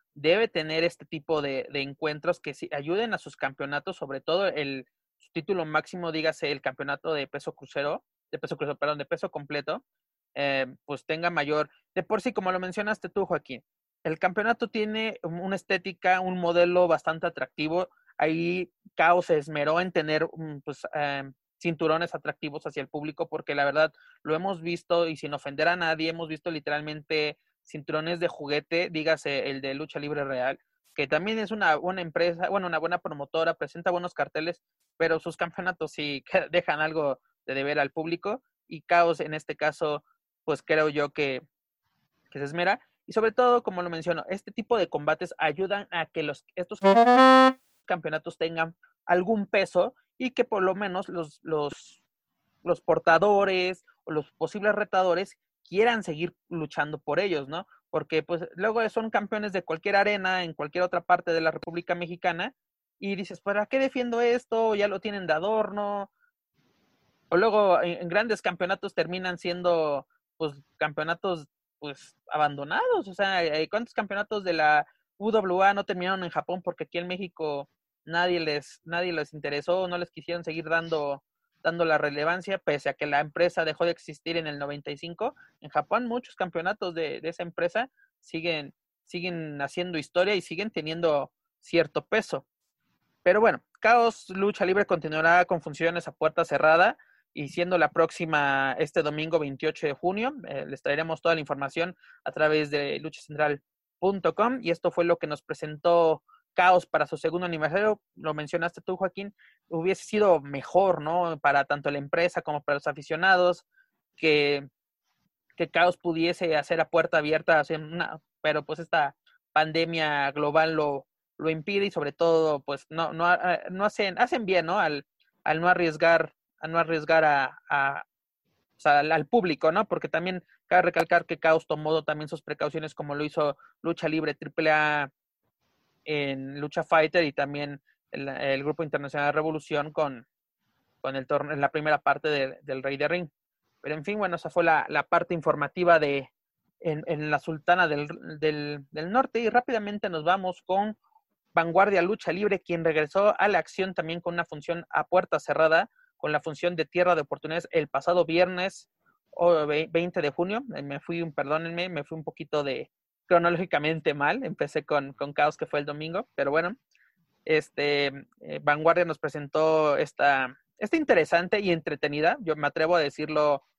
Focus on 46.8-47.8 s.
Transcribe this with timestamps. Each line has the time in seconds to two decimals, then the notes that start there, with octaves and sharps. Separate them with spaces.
46.84 G3
46.94 A#3
47.05 B3
47.16 C4